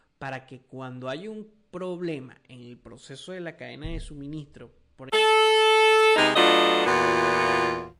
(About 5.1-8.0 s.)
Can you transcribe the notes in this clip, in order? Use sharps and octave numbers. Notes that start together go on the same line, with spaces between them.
A4
C3 G#3 B3 D#4
F#3 A3 B3 D4 F4 D#5
E2 A#2 B3 F4 F#4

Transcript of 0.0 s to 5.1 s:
para que cuando hay un problema en el proceso de la cadena de suministro, por